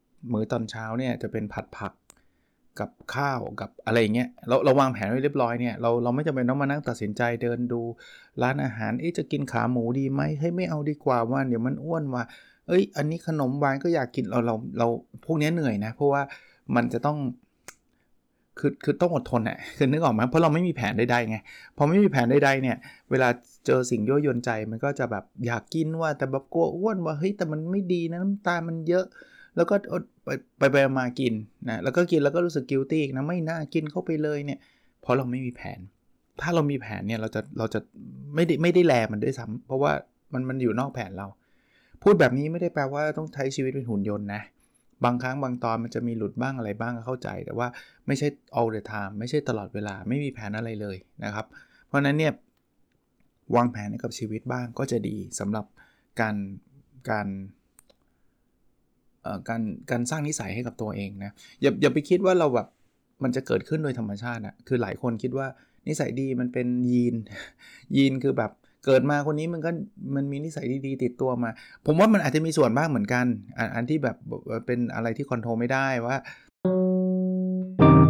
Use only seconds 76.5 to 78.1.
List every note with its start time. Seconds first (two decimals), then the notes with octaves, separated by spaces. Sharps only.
76.65 F#3
77.79 F#2 C3 D#3 D#4 D6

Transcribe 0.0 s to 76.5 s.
มื้อตอนเช้าเนี่ยจะเป็นผัดผักกับข้าวกับอะไรเงี้ยเราเราวางแผนไว้เรียบร้อยเนี่ยเราเราไม่จำเป็นต้องมานั่งตัดสินใจเดินดูร้านอาหารเอ๊ะจะกินขาหมูดีไหมให้ไม่เอาดีกว่าว่าเดี๋ยวมันอ้วนว่าเอ้ย อันนี้ขนมหวานก็อยากกินเราเราเราพวกนี้เหนื่อยนะ เพราะว่ามันจะต้องคือคือต้องอดทนอะคือนึกออกไหมเพราะเราไม่มีแผนใดๆไงพอไม่มีแผนใดๆเนี่ยเวลาเจอสิ่งยั่วยวนใจมันก็จะแบบอยากกินว่าแต่แบบกลัวอ้วนว่าเฮ้ยแต่มันไม่ดีนะน้ำตาลมันเยอะแล้วก็ไปไปไปมากินนะแล้วก็กินแล้วก็รู้สึกกิลตี้นะไม่น่ากินเข้าไปเลยเนี่ยเพราะเราไม่มีแผนถ้าเรามีแผนเนี่ยเราจะเราจะไม่ได้ไม่ได้แลมันด้วยซ้ำเพราะว่ามันมันอยู่นอกแผนเราพูดแบบนี้ไม่ได้แปลว่าต้องใช้ชีวิตเป็นหุ่นยนต์นะบางครั้งบางตอนมันจะมีหลุดบ้างอะไรบ้างก็เข้าใจ แต่ว่าไม่ใช่ all the time ไม่ใช่ตลอดเวลาไม่มีแผนอะไรเลยนะครับ เพราะนั้นเนี่ยวางแผนกับชีวิตบ้างก็จะดีสำหรับการการการการสร้างนิสัยให้กับตัวเองนะอย่าอย่าไปคิดว่าเราแบบมันจะเกิดขึ้นโดยธรรมชาติอะคือหลายคนคิดว่านิสัยดีมันเป็นยีนยีนคือแบบเกิดมาคนนี้มันก็มันมีนิสัยดีๆ ติดตัวมาผมว่ามันอาจจะมีส่วนบ้างเหมือนกันอันที่แบบ เป็นอะไรที่ control ไม่ได้ว่า